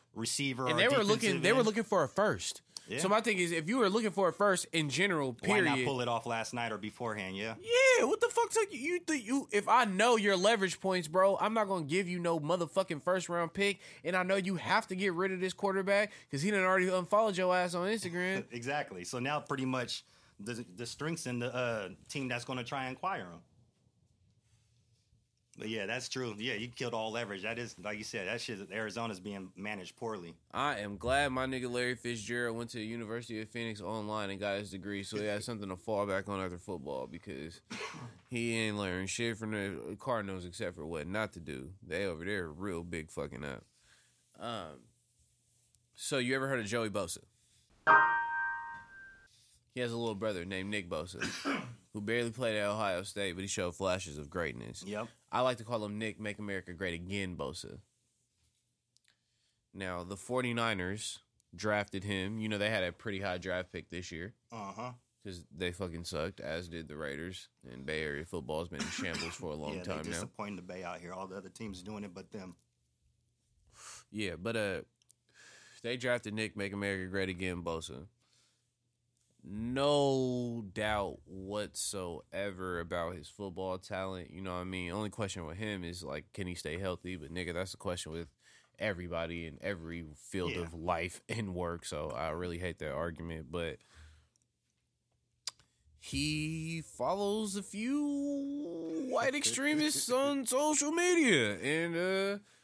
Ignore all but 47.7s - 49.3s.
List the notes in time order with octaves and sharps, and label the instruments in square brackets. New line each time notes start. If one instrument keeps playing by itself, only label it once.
[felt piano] A#5 C6 D6 D#6 F6 G6